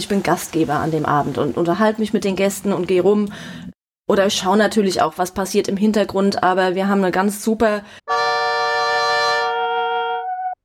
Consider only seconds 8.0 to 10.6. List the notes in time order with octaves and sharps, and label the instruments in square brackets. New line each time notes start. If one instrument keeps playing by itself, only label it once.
[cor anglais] A#4 [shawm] D5 [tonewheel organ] F#5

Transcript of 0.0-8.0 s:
ich bin Gastgeber an dem Abend und unterhalte mich mit den Gästen und gehe rum, oder schauen natürlich auch, was passiert im Hintergrund, aber wir haben eine ganz super,